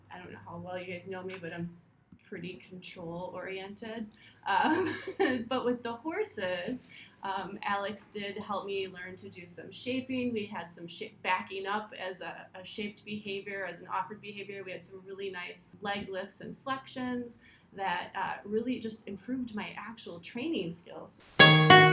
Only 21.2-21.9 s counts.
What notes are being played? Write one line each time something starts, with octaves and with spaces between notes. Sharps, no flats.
D#3 C#5
F#4